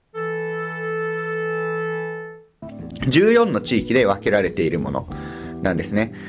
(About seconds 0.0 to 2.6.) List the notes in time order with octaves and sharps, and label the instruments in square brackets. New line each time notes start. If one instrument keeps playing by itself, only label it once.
[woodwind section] E3 A4